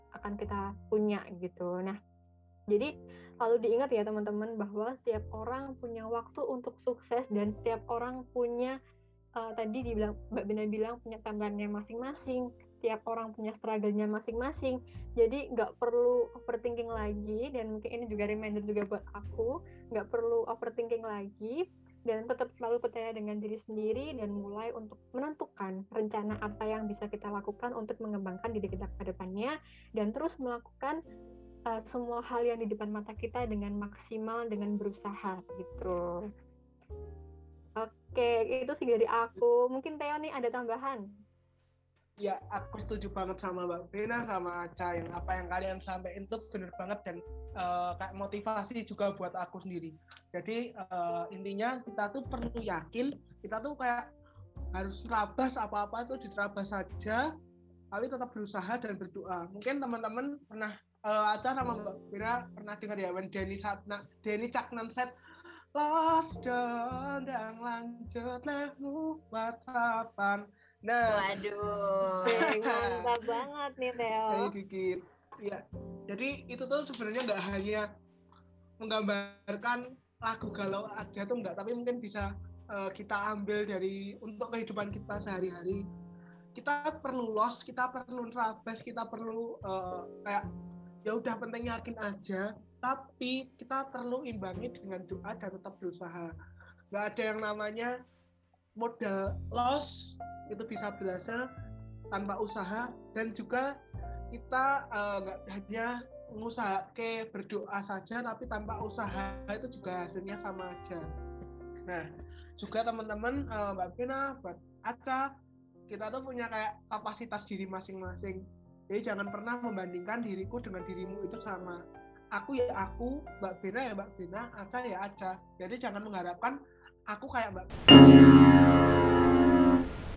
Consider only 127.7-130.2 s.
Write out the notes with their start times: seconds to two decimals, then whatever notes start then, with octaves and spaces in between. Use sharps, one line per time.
127.88 F2 C#3 F7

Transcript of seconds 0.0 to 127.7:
akan kita punya gitu. Nah jadi selalu diingat ya teman-teman bahwa setiap orang punya waktu untuk sukses dan setiap orang punya uh, tadi dibilang Mbak Bina bilang punya timeline masing-masing, setiap orang punya struggle-nya masing-masing. Jadi nggak perlu overthinking lagi dan mungkin ini juga reminder juga buat aku, nggak perlu overthinking lagi dan tetap selalu percaya dengan diri sendiri dan mulai untuk menentukan rencana apa yang bisa kita lakukan untuk mengembangkan diri kita ke depannya dan terus melakukan uh, semua hal yang di depan mata kita dengan maksimal dengan berusaha gitu. Oke, itu sih dari aku. Mungkin Theo nih ada tambahan? Ya, aku setuju banget sama Mbak Bena sama Aca yang apa yang kalian sampaikan itu benar banget dan uh, kayak motivasi juga buat aku sendiri. Jadi uh, intinya kita tuh perlu yakin, kita tuh kayak harus terabas apa-apa itu diterabas saja, tapi tetap berusaha dan berdoa. Mungkin teman-teman pernah uh, Aca sama Mbak Bena pernah dengar ya, when Denny Satna, Denny Caknan set Lost dan lanjutlah whatsappan. Nah, waduh, mantap banget nih Theo. Jadi dikit, ya. Jadi itu tuh sebenarnya nggak hanya menggambarkan lagu galau aja tuh nggak, tapi mungkin bisa uh, kita ambil dari untuk kehidupan kita sehari-hari. Kita perlu loss, kita perlu terabas, kita perlu uh, kayak ya udah penting yakin aja. Tapi kita perlu imbangi dengan doa dan tetap berusaha. Nggak ada yang namanya modal loss itu bisa berhasil tanpa usaha dan juga kita uh, nggak hanya mengusaha ke berdoa saja tapi tanpa usaha itu juga hasilnya sama aja. Nah juga teman-teman uh, mbak Pina buat Aca kita tuh punya kayak kapasitas diri masing-masing. Jadi jangan pernah membandingkan diriku dengan dirimu itu sama. Aku ya aku, Mbak Bina ya Mbak Bina, Aca ya Aca. Jadi jangan mengharapkan aku kayak Mbak